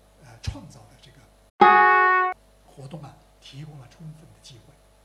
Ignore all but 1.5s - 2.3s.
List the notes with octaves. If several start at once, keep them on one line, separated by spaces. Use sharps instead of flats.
F#4 G#4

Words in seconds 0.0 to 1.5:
呃创造的这个